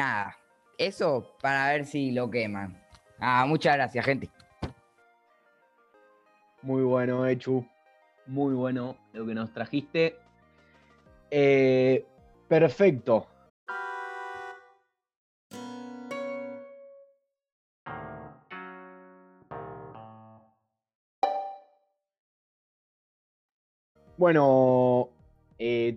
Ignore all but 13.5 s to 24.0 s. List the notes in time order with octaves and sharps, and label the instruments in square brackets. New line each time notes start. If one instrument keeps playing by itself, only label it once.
[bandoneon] F#4 G4 B4 [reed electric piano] B5 F6 G6
[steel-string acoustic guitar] A#2 B3 C#4
[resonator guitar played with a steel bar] C#5
[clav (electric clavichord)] D2 A2 C3 D#3 A#3
F#3 C#4 F4 F#4 F#5
C2 A#2 D#3
A2
[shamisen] D5 G5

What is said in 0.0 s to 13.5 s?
nada, eso para ver si lo queman. Ah, muchas gracias, gente. Muy bueno, Echu. Muy bueno lo que nos trajiste. Eh, perfecto.